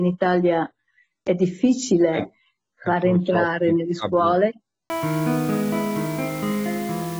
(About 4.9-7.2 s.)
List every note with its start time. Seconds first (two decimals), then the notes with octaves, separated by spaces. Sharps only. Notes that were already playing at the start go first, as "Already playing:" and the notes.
Already playing: E4
5.03 D#3
5.26 B3
5.49 G#3
5.72 E4
5.96 D#3
6.18 C4
6.43 G#3
6.66 F4
6.89 E3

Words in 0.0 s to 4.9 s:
in Italia è difficile eh, far entrare nelle scuole,